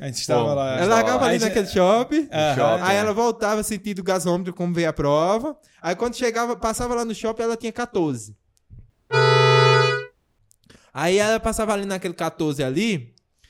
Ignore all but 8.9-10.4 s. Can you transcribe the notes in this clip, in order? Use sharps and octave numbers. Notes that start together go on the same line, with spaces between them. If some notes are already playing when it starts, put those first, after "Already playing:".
C3 G#4 A4 B4